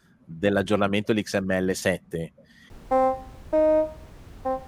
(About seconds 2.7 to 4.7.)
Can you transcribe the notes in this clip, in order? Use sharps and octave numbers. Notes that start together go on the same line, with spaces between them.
C4
D#4
C4